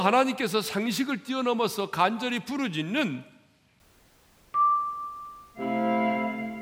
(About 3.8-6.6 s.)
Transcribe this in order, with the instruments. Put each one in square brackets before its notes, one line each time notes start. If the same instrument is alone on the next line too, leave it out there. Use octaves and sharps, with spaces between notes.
[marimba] D6
[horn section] C3 E4 [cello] A3 F5